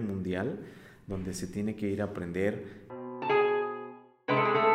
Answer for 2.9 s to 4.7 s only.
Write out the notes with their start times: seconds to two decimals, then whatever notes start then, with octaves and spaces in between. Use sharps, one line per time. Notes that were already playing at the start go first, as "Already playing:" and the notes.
Already playing: B2 C4
3.22 A5
3.29 G#4 G#5
4.28 C3 G#3 D4 B4
4.37 A4
4.45 G#4
4.54 A3 A4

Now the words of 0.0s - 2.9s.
mundial, donde se tiene que ir a aprender.